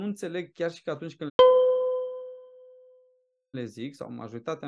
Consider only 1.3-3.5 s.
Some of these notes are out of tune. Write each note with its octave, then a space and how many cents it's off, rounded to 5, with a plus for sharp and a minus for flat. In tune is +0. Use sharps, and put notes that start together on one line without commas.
B4 +45